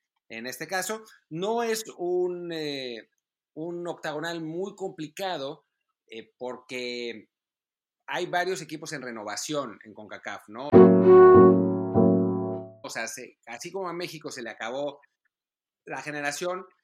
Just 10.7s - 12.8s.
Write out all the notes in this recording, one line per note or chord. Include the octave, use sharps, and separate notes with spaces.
A2 F#3 A#3 C#4 F#4
F#4
A2 F#3 A#3 C#4
A2 F#3 A#3 C#4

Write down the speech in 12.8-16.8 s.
O sea, se, así como a México se le acabó la generación,